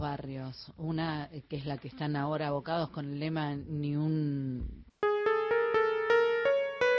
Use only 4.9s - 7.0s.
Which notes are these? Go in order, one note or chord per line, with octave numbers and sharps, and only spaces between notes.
G#4
A4
A#4
A4
A#4
C#5
B4